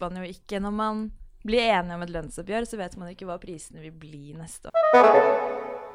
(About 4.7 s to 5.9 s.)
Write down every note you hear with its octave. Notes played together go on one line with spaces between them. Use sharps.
E5
D#5
B3
A3 G#4
C#3 A4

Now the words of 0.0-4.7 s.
man jo ikke. Når man blir enige om et lønnsoppgjør, så vet man ikke hva prisene vil bli neste